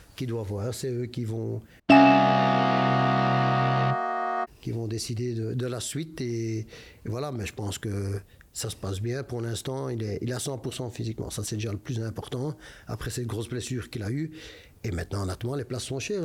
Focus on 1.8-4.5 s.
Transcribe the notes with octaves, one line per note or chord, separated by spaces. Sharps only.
C2 A#3 C#4 F#4 D#5 E5 G#5 E7